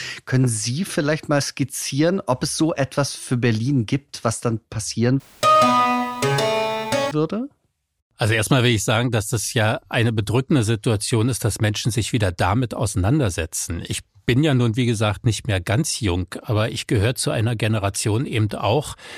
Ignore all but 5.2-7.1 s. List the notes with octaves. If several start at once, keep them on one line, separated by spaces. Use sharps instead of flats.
D#4
B3
C#3
A3
C#4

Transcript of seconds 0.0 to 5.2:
Können Sie vielleicht mal skizzieren, ob es so etwas für Berlin gibt, was dann passieren